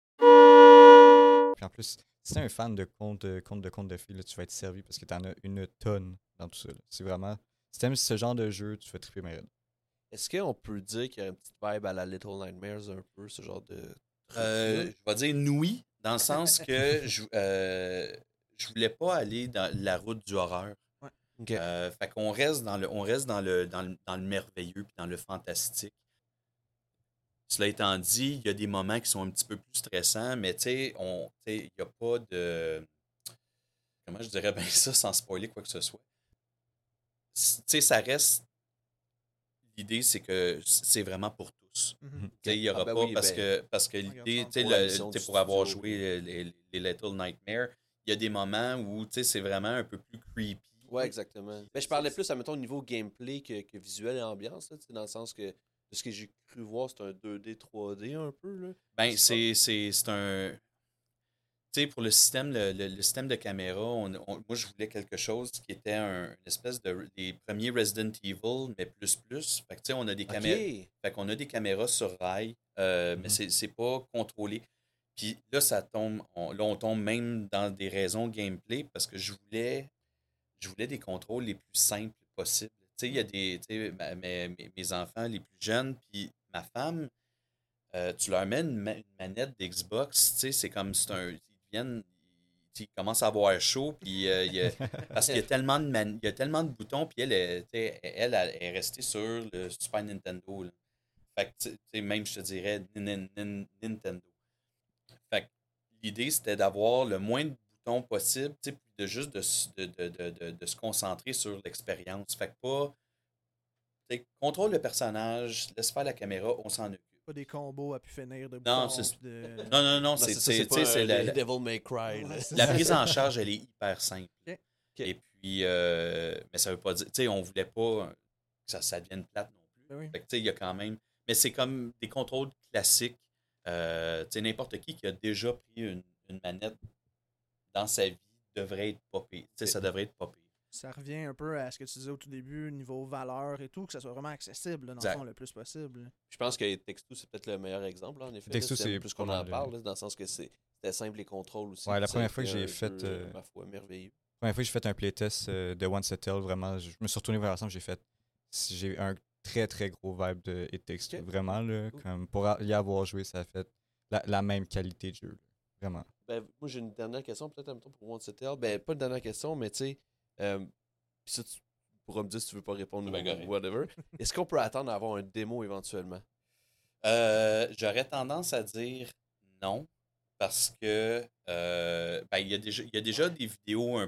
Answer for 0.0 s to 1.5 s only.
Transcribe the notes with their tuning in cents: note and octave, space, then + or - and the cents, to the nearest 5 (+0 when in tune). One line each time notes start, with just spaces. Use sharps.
D4 -20 B4 -40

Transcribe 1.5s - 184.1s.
Puis en plus, si t'es un fan de contes de, contes de contes de filles, là, tu vas être servi parce que t'en as une tonne dans tout ça. C'est vraiment. Si t'aimes ce genre de jeu, tu vas triper mais raide. Est-ce qu'on peut dire qu'il y a une petite vibe à la Little Nightmares un peu, ce genre de. Euh, je vais dire oui, dans le sens que je, euh, je voulais pas aller dans la route du horreur. Ok. Euh, fait qu'on reste dans le, on reste dans le, dans le, dans le merveilleux puis dans le fantastique. Cela étant dit, il y a des moments qui sont un petit peu plus stressants, mais tu sais, on, tu sais, il n'y a pas de, comment je dirais bien ça sans spoiler quoi que ce soit? Tu sais, ça reste. L'idée, c'est que c'est vraiment pour tous. Tu sais, Il n'y aura Ah ben pas oui, parce, ben, que, parce que l'idée, ça. tu sais, Pour la le- mission tu sais, du pour avoir joué les, les- les Little Nightmares, il y a des moments où tu sais, c'est vraiment un peu plus creepy. Ouais, exactement. Mais je parlais plus, à mettons, au niveau gameplay que, que visuel et ambiance, là, dans le sens que, de ce que j'ai cru voir, c'est un 2D, 3D un peu, là. Ben, C'est un. Tu sais, pour le système, le, le- le système de caméra, on- on- moi, je voulais quelque chose qui était un, une espèce de. les premiers Resident Evil, mais plus plus. Fait que, tu sais, on a des caméras. Fait qu'on a des caméras sur rail, euh, mais Mhm. c'est c'est pas contrôlé. Puis là, ça tombe. on- là, on tombe même dans des raisons gameplay parce que je voulais, je voulais des contrôles les plus simples possibles. Tu sais, il y a des. Tu sais, mes, mes- mes enfants les plus jeunes, puis ma femme, euh, tu leur mets une, ma- une manette d'Xbox, tu sais, c'est comme c'est un. Ils deviennent. Ils, commencent à avoir chaud, puis euh, il y a- parce qu'il y a tellement de man- il y a tellement de boutons, puis elle, est- sais, elle, elle est restée sur le Super Nintendo. là. Fait que, tu sais, même, je te dirais, nin- nin- Nintendo. Fait que l'idée, c'était d'avoir le moins de boutons possible, tu sais, puis de juste de, de, de, de, de- de se concentrer sur l'expérience. Fait que pas. tu sais, Contrôle le personnage, laisse faire la caméra, on s'en occupe. Pas des combos à pu finir de Non, de... Non, non, non, c'est c'est- c'est un la, la- Devil May Cry. Ouais, la prise en charge, elle est hyper simple. Et puis, euh, mais ça veut pas dire, tu sais, on voulait pas que ça, ça devienne plate non plus. Ben oui. Fait que, tu sais, il y a quand même, mais c'est comme des contrôles classiques. Euh, tu sais, n'importe qui qui a déjà pris une, une manette dans sa vie devrait être popé. Tu sais, ça devrait être popé. Ça revient un peu à ce que tu disais au tout début, niveau valeur et tout, que ça soit vraiment accessible, là, dans Exact. le fond, le plus possible. Je pense que Textu, c'est peut-être le meilleur exemple, là, en effet. Textu, là, c'est plus qu'on en parle, là, dans le sens que c'est- c'était simple les contrôles aussi. Ouais, la première fois que j'ai fait, euh, ma foi, merveilleux. La première fois que j'ai fait un playtest euh, de One Settle, vraiment, je me suis retourné vers l'ensemble, j'ai fait. J'ai un très très gros vibe de It Takes Two. Ok. Vraiment, là, Cool. comme pour y avoir joué, ça a fait la, la même qualité de jeu. là. Vraiment. Ben, moi, j'ai une dernière question, peut-être, pour One Settle. Ben, pas une dernière question, mais tu sais, euh, ça, tu pourras me dire si tu veux pas répondre Ben, ou whatever. Est-ce qu'on peut attendre à avoir un démo éventuellement? Euh, J'aurais tendance à dire non, parce que euh, ben, il, y a déjà, il y a déjà des vidéos un